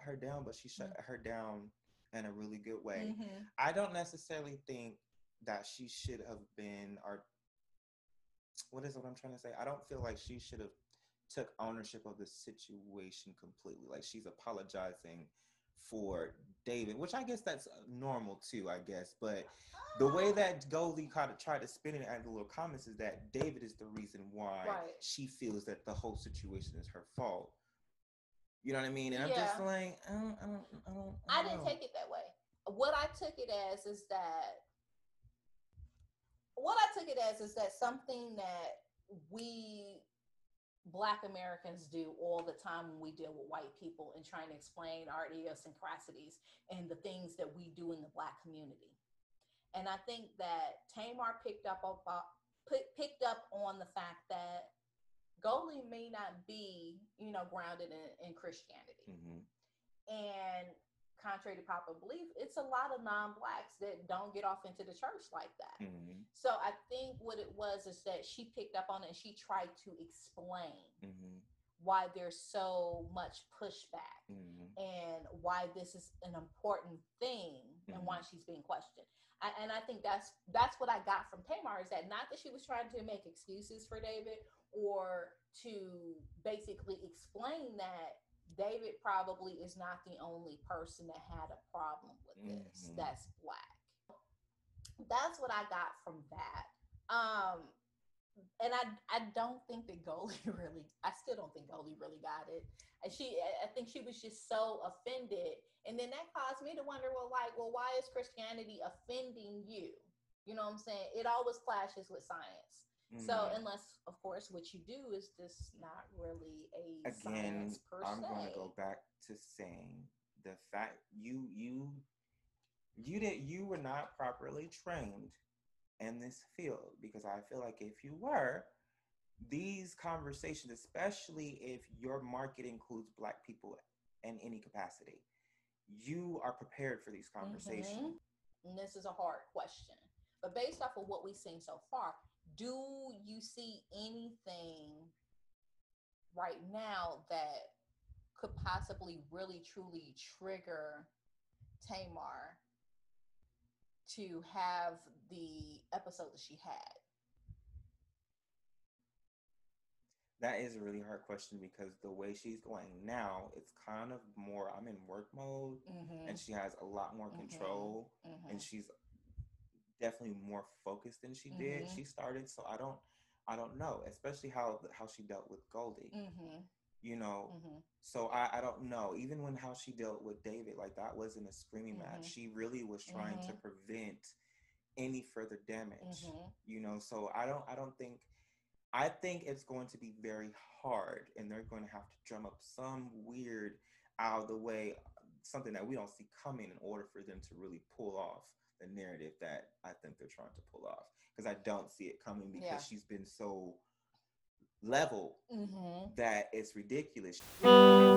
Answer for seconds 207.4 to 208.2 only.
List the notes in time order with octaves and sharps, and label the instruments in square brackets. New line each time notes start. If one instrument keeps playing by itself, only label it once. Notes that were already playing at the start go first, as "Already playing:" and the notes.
[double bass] G3 [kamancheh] B3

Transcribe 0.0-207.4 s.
her down, but she shut mm-hmm. her down in a really good way. Mm-hmm. I don't necessarily think that she should have been or what is what I'm trying to say? I don't feel like she should have took ownership of the situation completely. Like she's apologizing for David, which I guess that's normal too, I guess. But the way ah. that Goldie kind of tried to spin it at the little comments is that David is the reason why right. she feels that the whole situation is her fault. You know what I mean? And yeah. I'm just like, I don't, I don't, I don't. I, I didn't take it that way. What I took it as is that what I took it as is that something that we Black Americans do all the time when we deal with white people and trying to explain our idiosyncrasies and the things that we do in the Black community. And I think that Tamar picked up about, picked up on the fact that Goldie may not be, you know, grounded in, in Christianity. Mm-hmm. And contrary to popular belief, it's a lot of non-blacks that don't get off into the church like that. Mm-hmm. So I think what it was is that she picked up on it and she tried to explain mm-hmm. why there's so much pushback mm-hmm. and why this is an important thing and why mm-hmm. she's being questioned. I, and I think that's that's what I got from Tamar is that not that she was trying to make excuses for David or to basically explain that David probably is not the only person that had a problem with this mm-hmm. that's black. That's what I got from that. Um, and I I don't think that Goldie really I still don't think Goldie really got it. And she I think she was just so offended. And then that caused me to wonder, well, like, well, why is Christianity offending you? You know what I'm saying? It always clashes with science. Mm-hmm. So unless, of course, what you do is just not really a again. I'm going to go back to saying the fact you you you did you were not properly trained in this field because I feel like if you were, these conversations, especially if your market includes Black people in any capacity, you are prepared for these conversations. Mm-hmm. And this is a hard question. But based off of what we've seen so far, do you see anything right now that could possibly really truly trigger Tamar to have the episode that she had? That is a really hard question because the way she's going now, it's kind of more I'm in work mode mm-hmm. and she has a lot more mm-hmm. control mm-hmm. and she's definitely more focused than she did. Mm-hmm. She started, so I don't, I don't know, especially how how she dealt with Goldie. Mm-hmm. You know, mm-hmm. so I, I don't know. Even when how she dealt with David, like that wasn't a screaming match. Mm-hmm. She really was trying to mm-hmm. prevent any further damage. You know, so I don't, I don't think. I think it's going to be very hard, and they're going to have to drum up some weird out of the way, something that we don't see coming in order for them to really pull off the narrative that I think they're trying to pull off because I don't see it coming because yeah. she's been so level mm-hmm. that it's ridiculous.